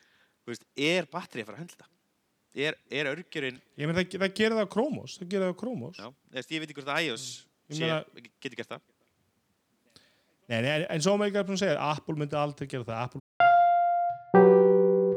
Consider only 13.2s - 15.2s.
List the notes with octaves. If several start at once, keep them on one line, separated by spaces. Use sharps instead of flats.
F5
F#3 G4 B4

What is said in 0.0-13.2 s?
veist, er batterið að fara að höndla? Er, er örgjörinn ég menn það, það gerir það á Chromos það gerir það á Chromos. Ég veit ekki hvort að iOS Ég sé, meina- getur gert það Nei, nei, en, svo maður ekki að segja að Apple myndi aldrei gera það, Apple